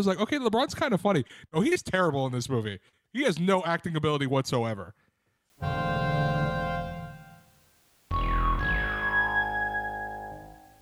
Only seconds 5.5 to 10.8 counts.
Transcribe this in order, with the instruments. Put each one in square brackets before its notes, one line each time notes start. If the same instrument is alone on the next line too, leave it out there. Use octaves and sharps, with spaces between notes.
[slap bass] E1 [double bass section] A2 D3 [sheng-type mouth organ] C5 F5 G5
[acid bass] E1 [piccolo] C#6
[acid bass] G#1 [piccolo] G#6